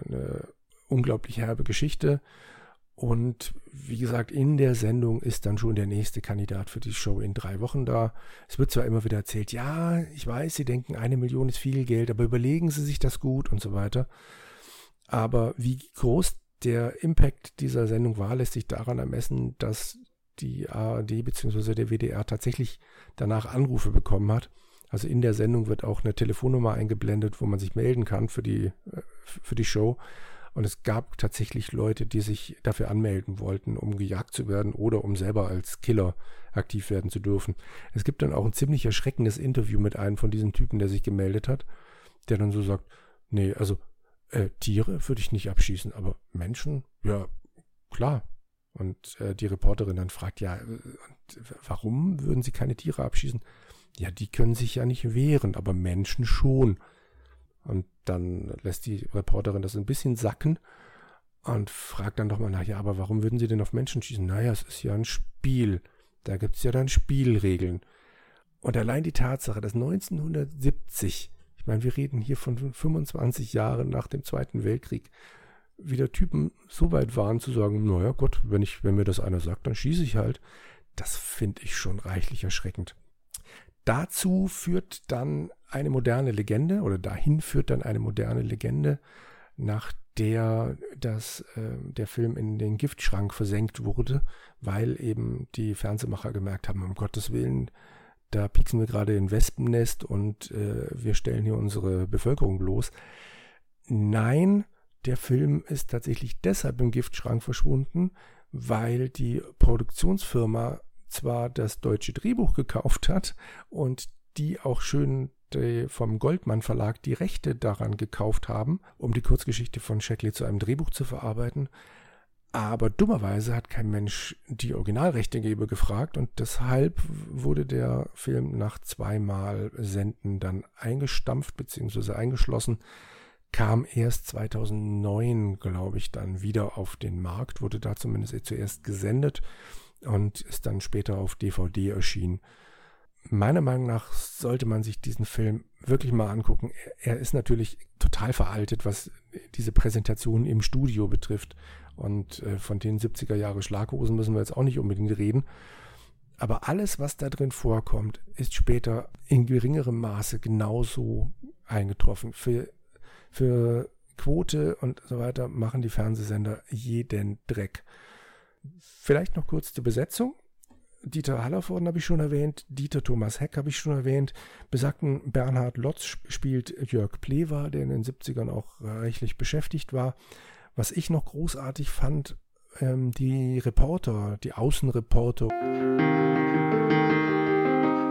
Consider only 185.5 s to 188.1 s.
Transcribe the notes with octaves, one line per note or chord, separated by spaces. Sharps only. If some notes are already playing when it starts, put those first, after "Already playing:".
Already playing: F4
C3
C3
D#3
C3
D#3
D#3
A3
D#3
D#3
G4
G4
C4
D#4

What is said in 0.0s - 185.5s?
eine unglaublich herbe Geschichte. Und wie gesagt, in der Sendung ist dann schon der nächste Kandidat für die Show in drei Wochen da. Es wird zwar immer wieder erzählt, ja, ich weiß, Sie denken, eine Million ist viel Geld, aber überlegen Sie sich das gut und so weiter. Aber wie groß der Impact dieser Sendung war, lässt sich daran ermessen, dass die ARD bzw. der WDR tatsächlich danach Anrufe bekommen hat. Also in der Sendung wird auch eine Telefonnummer eingeblendet, wo man sich melden kann für die, äh, für die Show. Und es gab tatsächlich Leute, die sich dafür anmelden wollten, um gejagt zu werden oder um selber als Killer aktiv werden zu dürfen. Es gibt dann auch ein ziemlich erschreckendes Interview mit einem von diesen Typen, der sich gemeldet hat, der dann so sagt, nee, also äh, Tiere würde ich nicht abschießen, aber Menschen, ja, klar, und äh, die Reporterin dann fragt, ja, äh, warum würden Sie keine Tiere abschießen? Ja, die können sich ja nicht wehren, aber Menschen schon. Und dann lässt die Reporterin das ein bisschen sacken und fragt dann doch mal nach, ja, aber warum würden Sie denn auf Menschen schießen? Naja, es ist ja ein Spiel. Da gibt's ja dann Spielregeln. Und allein die Tatsache, dass 1970, ich meine, wir reden hier von 25 Jahren nach dem Zweiten Weltkrieg, wieder Typen so weit waren zu sagen, naja Gott, wenn ich, wenn mir das einer sagt, dann schieße ich halt. Das finde ich schon reichlich erschreckend. Dazu führt dann eine moderne Legende oder dahin führt dann eine moderne Legende, nach der das, äh, der Film in den Giftschrank versenkt wurde, weil eben die Fernsehmacher gemerkt haben, um Gottes Willen, da pieksen wir gerade in Wespennest und äh, wir stellen hier unsere Bevölkerung bloß. Nein, der Film ist tatsächlich deshalb im Giftschrank verschwunden, weil die Produktionsfirma zwar das deutsche Drehbuch gekauft hat und die auch schön die vom Goldmann Verlag die Rechte daran gekauft haben, um die Kurzgeschichte von Shackley zu einem Drehbuch zu verarbeiten. Aber dummerweise hat kein Mensch die Originalrechtegeber gefragt und deshalb wurde der Film nach zweimal Senden dann eingestampft bzw. eingeschlossen kam erst 2009, glaube ich, dann wieder auf den Markt, wurde da zumindest zuerst gesendet und ist dann später auf DVD erschienen. Meiner Meinung nach sollte man sich diesen Film wirklich mal angucken. Er ist natürlich total veraltet, was diese Präsentation im Studio betrifft. Und äh, von den 70er Jahre Schlaghosen müssen wir jetzt auch nicht unbedingt reden. Aber alles, was da drin vorkommt, ist später in geringerem Maße genauso eingetroffen. Für für Quote und so weiter machen die Fernsehsender jeden Dreck. Vielleicht noch kurz die Besetzung. Dieter Hallervorden habe ich schon erwähnt, Dieter Thomas Heck habe ich schon erwähnt, besagten Bernhard Lotz spielt Jörg Plewa, der in den 70ern auch reichlich beschäftigt war. Was ich noch großartig fand, ähm, die Reporter, die Außenreporter